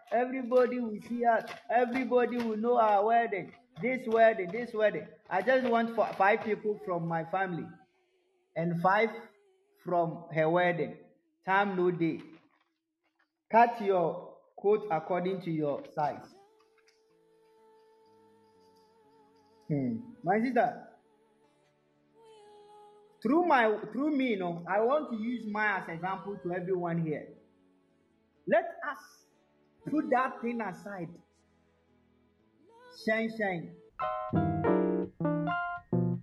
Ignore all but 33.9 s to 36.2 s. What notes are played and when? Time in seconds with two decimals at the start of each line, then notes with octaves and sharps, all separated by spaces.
33.99 D#5 F#5 C6 E6
34.33 E2 G2 D#3 E4 F5
34.64 F#3 D4 E4 F4 G#4 A#4
35.20 E3 D4
35.47 F5 C6 F6
35.93 B2 F3